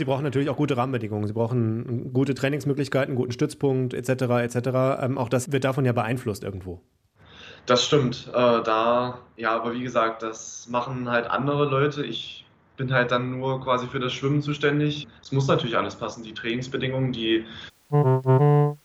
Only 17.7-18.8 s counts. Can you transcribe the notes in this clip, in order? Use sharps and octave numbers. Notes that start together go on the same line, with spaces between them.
D3
C3
C3
D3